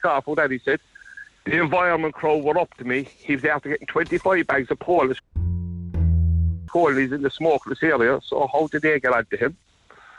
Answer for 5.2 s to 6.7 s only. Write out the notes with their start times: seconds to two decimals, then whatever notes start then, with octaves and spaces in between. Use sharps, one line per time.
5.36 F2
5.94 E2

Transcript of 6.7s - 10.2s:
coal. and He's in the smokeless area. So how did they get onto him?